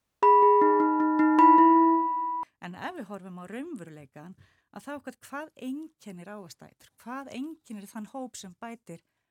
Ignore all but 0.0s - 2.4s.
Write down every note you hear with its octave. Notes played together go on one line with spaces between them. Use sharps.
G#4 B5
G#4
D#4
D#4
D#4
D#4
E4 B5
E4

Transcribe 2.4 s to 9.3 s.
en ef við horfum á raunveruleikan að þá hvað enginnir ávistætur, hvað enginnir þann hóp sem bætir